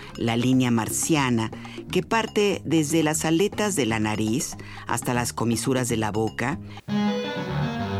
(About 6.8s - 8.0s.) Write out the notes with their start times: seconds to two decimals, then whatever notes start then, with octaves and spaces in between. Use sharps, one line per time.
6.89 G#3
7.08 B4
7.24 D4
7.37 F#3
7.48 D2
7.62 A#3
7.79 G2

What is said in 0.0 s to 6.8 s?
la línea marciana, que parte desde las aletas de la nariz hasta las comisuras de la boca